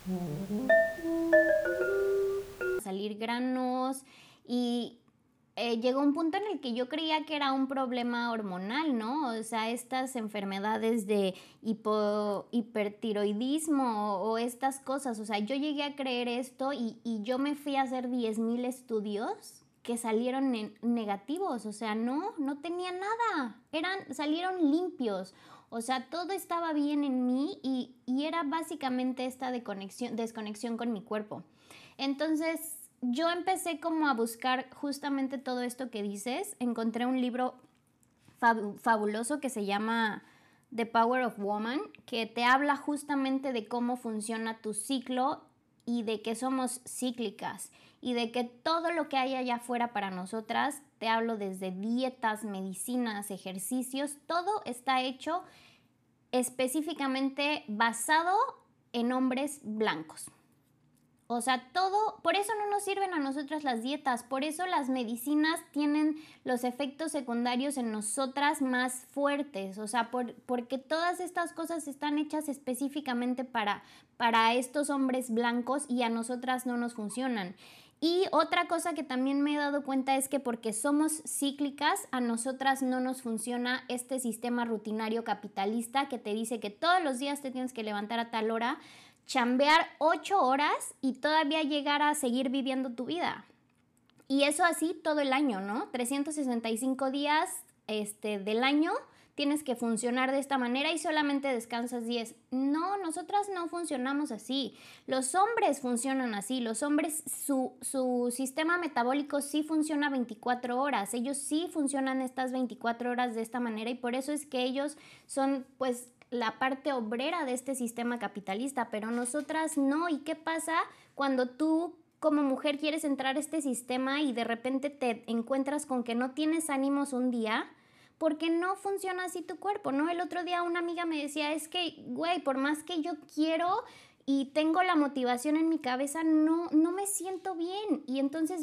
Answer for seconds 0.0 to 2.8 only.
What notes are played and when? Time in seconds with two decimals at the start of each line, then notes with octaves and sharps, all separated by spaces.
0.05 F#3
0.16 F3
0.27 D3
0.37 G3
0.48 G#3
0.59 C4
0.69 E5
0.98 F4
1.02 E4
1.33 D#5
1.49 D5
1.65 F4 C5
1.76 F#4
1.81 B4
1.86 G4
2.61 F#4 B4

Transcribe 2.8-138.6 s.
salir granos y eh, llegó un punto en el que yo creía que era un problema hormonal, ¿no? O sea, estas enfermedades de hipertiroidismo o, estas cosas. O sea, yo llegué a creer esto y, y yo me fui a hacer 10.000 estudios que salieron negativos, o sea, no, no tenía nada, eran, salieron limpios, o sea, todo estaba bien en mí y, y era básicamente esta desconexión con mi cuerpo. Entonces, yo empecé como a buscar justamente todo esto que dices, encontré un libro fabuloso que se llama The Power of Woman, que te habla justamente de cómo funciona tu ciclo y de que somos cíclicas y de que todo lo que hay allá afuera para nosotras, te hablo desde dietas, medicinas, ejercicios, todo está hecho específicamente basado en hombres blancos. O sea, todo, por eso no nos sirven a nosotras las dietas, por eso las medicinas tienen los efectos secundarios en nosotras más fuertes, o sea, porque todas estas cosas están hechas específicamente para, para estos hombres blancos y a nosotras no nos funcionan. Y otra cosa que también me he dado cuenta es que porque somos cíclicas, a nosotras no nos funciona este sistema rutinario capitalista que te dice que todos los días te tienes que levantar a tal hora, chambear ocho horas y todavía llegar a seguir viviendo tu vida. Y eso así todo el año, ¿no? 365 días este, del año tienes que funcionar de esta manera y solamente descansas 10. No, nosotras no funcionamos así. Los hombres funcionan así. Los hombres, su, su sistema metabólico sí funciona 24 horas. Ellos sí funcionan estas 24 horas de esta manera y por eso es que ellos son pues la parte obrera de este sistema capitalista, pero nosotras no. ¿Y qué pasa cuando tú como mujer quieres entrar a este sistema y de repente te encuentras con que no tienes ánimos un día? Porque no funciona así tu cuerpo, ¿no? El otro día una amiga me decía, es que, güey, por más que yo quiero y tengo la motivación en mi cabeza, no, no me siento bien. Y entonces